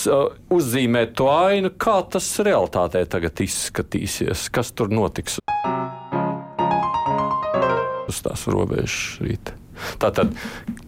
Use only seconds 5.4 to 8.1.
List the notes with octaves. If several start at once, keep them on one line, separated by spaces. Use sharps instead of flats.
G#5
C3 F#3 A#5
C#3 F3 G#3
C#3 F3 G#3 A#5
G#5
C6
A#5
C#3 G#3 A#5
C6
C6
D#5
C3 F#3 C#5
C5
A#4
C5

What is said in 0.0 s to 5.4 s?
uh, uzzīmē to ainu, kā tas realitātē tagad izskatīsies, kas tur notiks